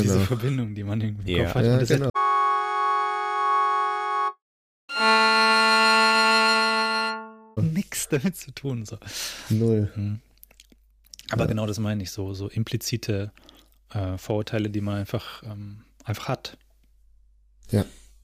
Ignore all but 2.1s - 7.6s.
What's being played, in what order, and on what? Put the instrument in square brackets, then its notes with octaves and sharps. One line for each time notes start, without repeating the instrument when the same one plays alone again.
[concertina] F#4 G#4 C#6
[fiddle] A3 F6